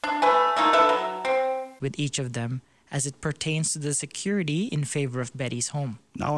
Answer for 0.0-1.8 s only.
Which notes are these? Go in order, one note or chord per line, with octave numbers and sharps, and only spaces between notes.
D4
A3 B4 G#5
A3 A#3 D#4 F4
D4 A4 B4 E5
F#3
C4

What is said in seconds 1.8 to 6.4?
with each of them as it pertains to the security in favor of Betty's home. Now